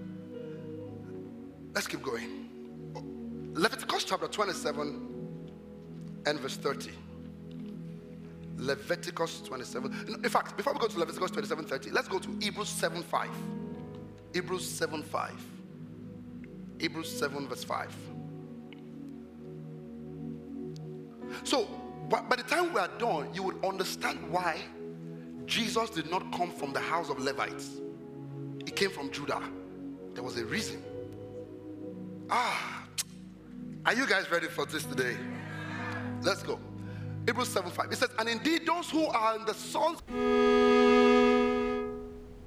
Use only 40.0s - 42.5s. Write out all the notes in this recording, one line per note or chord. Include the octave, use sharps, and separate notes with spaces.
B3 G#4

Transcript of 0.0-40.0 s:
Let's keep going. Leviticus chapter 27 and verse 30. Leviticus 27. In fact, before we go to Leviticus 27 30, let's go to Hebrews 7 5. Hebrews 7 5. Hebrews 7 verse 5. So, by the time we are done, you would understand why Jesus did not come from the house of Levites. He came from Judah. There was a reason. Ah, are you guys ready for this today? Let's go. Hebrews 7 5. It says, And indeed, those who are the sons